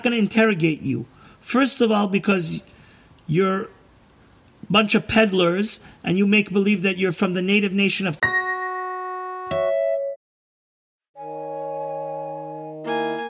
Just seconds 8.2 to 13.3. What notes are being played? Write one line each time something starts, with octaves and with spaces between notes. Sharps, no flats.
F#4 A#6
C#5 E5
D#3 C#5 G#5
A#3 E4 G#5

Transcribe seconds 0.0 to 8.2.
going to interrogate you. First of all, because you're a bunch of peddlers and you make believe that you're from the native nation of